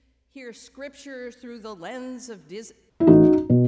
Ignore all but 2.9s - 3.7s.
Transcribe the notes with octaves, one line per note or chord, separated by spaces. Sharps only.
E4
A1 A2 E3 D#4 F#4
B2